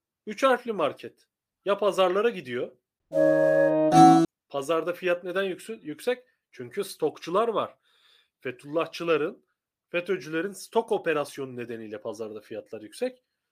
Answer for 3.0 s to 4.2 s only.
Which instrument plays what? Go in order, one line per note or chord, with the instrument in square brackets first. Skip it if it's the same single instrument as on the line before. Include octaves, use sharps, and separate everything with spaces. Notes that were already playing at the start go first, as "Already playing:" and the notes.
[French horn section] D#3 D#4 D#5 [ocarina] C#5
[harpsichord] E3 E4 [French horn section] B3 C#4 F#4 [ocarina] F#5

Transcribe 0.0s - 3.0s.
Üç harfli market. Ya pazarlara gidiyor.